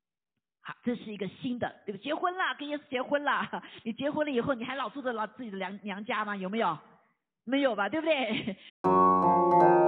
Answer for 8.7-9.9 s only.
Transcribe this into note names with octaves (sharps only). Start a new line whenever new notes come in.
F#2 F#3
F3
F3
D#3